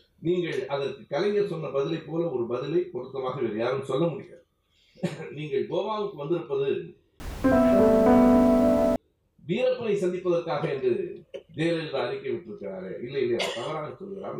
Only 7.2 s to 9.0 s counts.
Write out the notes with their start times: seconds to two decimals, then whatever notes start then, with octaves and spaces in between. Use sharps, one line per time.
7.44 C4
7.51 B3 E5
7.72 G3
7.79 A3
8.06 B3
8.34 D4
8.61 D4
8.77 B3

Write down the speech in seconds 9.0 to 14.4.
வீரப்பனை சந்திப்பதற்காக என்று ஜெயலலிதா அறிக்கை விட்டிருக்கிறாரே. இல்லை இல்லை தவறாக சொல்கிறார்.